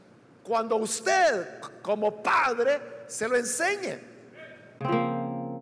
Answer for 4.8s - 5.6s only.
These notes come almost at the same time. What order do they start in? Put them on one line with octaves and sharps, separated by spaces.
C#3 C4 F3 A#3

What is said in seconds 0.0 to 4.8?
cuando usted como padre se lo enseñe.